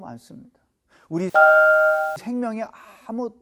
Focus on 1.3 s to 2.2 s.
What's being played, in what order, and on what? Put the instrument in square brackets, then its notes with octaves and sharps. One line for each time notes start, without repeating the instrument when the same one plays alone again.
[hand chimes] D#5 G5 F6